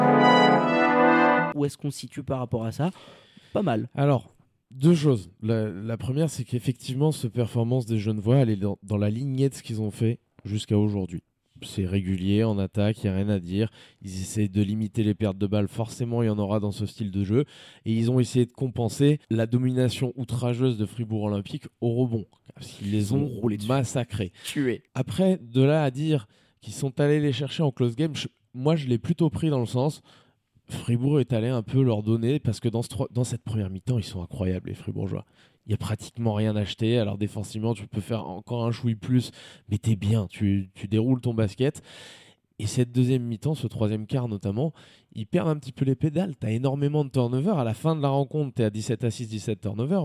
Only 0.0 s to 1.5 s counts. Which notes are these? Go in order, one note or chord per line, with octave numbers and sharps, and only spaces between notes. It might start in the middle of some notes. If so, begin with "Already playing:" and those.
Already playing: D3 F3 G#3 B3
B5
E3 B3 D4 E5
C5